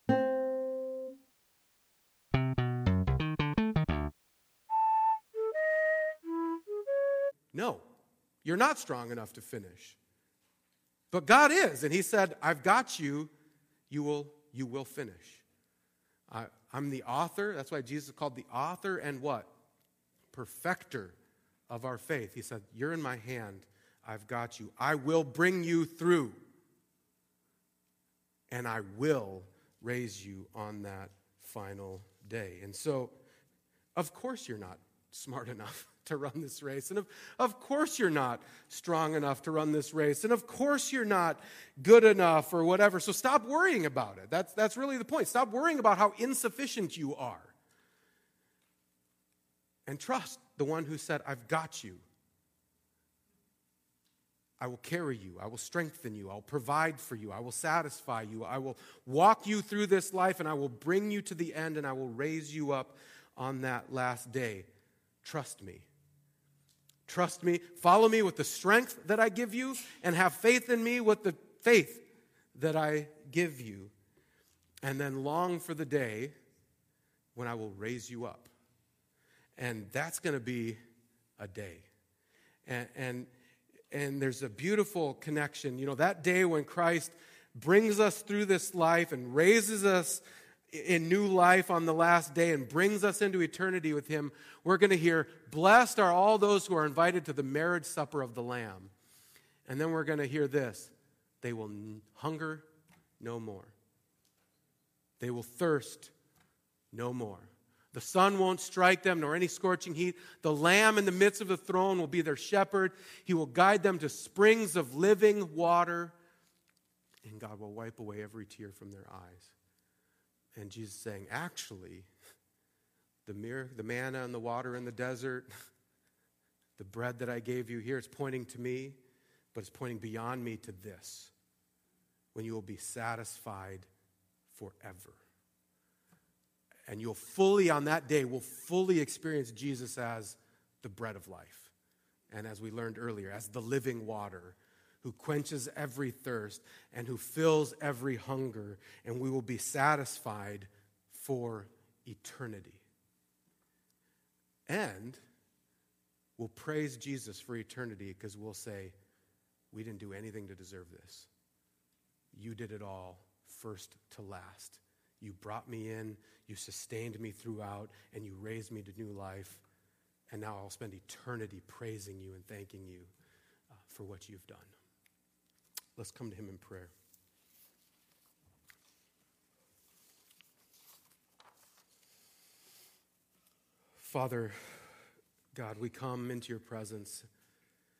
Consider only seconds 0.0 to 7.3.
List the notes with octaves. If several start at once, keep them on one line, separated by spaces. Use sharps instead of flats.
C4
C3
B2
F#2
C2
D#3
D3
A3
D#3
D2
A5
A4
D#5
E4
G#4
C#5